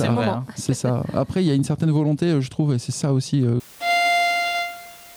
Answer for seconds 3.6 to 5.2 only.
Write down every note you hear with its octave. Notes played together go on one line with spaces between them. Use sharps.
F5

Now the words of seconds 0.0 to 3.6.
c'est vrai. moment. hein. C'est ça. Après, il y a une certaine volonté, euh, je trouve, et c'est ça aussi euh,